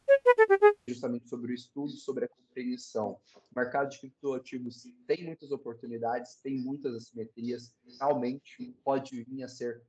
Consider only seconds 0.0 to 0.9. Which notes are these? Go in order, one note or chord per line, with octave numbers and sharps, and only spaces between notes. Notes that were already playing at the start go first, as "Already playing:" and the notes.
C#5
B4
A4
G4
G#4